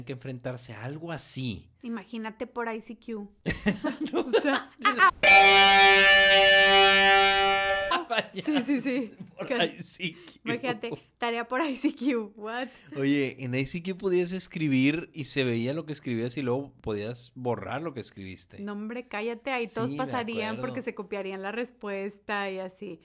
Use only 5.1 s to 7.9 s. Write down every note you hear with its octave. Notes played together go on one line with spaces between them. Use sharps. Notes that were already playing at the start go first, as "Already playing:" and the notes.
D5 G5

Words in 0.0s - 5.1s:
que enfrentarse a algo así. Imagínate por ICQ. no, o sea,